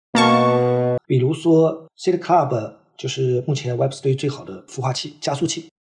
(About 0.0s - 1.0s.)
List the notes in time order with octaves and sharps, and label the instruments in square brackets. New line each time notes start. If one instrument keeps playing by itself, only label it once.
[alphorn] B2 [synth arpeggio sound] A#3 A5 C#6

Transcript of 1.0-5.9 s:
比如说 Seed Club，就是目前 Web3 最好的孵化器、加速器，